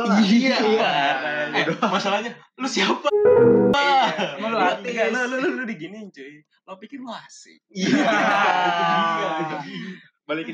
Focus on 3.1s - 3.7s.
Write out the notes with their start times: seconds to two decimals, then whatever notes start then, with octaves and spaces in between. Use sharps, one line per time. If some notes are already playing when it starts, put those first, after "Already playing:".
Already playing: G#4
3.25 B4
3.36 B2 G3 B3 E4 A#4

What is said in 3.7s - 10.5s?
Iya. Lu gak? Lu, lu, lu, lu diginiin cuy. Lo pikir lu asik. Iya. Balikin